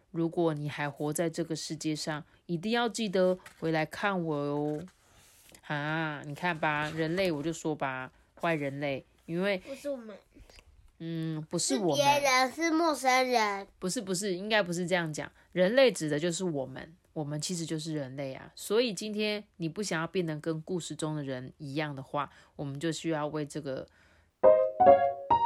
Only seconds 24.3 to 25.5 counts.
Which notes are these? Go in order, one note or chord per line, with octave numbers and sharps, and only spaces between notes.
C5 D#5
F#5
C#5 F5
A#5